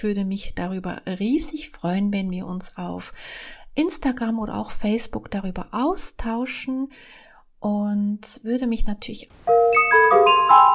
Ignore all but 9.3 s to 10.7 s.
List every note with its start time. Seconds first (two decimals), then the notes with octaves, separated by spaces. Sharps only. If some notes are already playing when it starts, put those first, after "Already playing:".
9.47 A#4 F5
9.73 D#6 C#7 E7
9.91 A4 B5 G#6
10.11 G4 G#4 B4 F5 D6 D#6
10.26 C6 D#7 F7
10.49 G5 G#5 B5 C6 E6